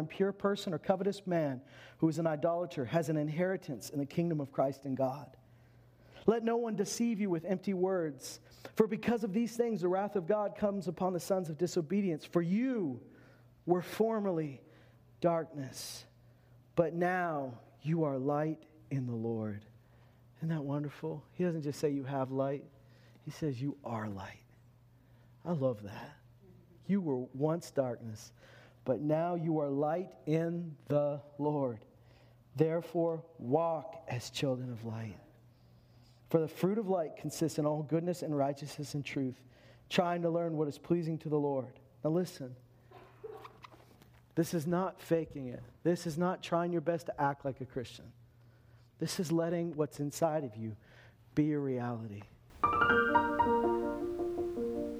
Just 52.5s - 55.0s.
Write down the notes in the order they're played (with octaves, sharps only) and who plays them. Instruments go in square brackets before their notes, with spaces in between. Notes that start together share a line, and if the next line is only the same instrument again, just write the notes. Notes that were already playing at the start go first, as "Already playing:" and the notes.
[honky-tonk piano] D6
E6
F6
A#3 G6
D4
A#5
D4
A#5
A#3
F4
D4
F4
F4
F4
A#3
D4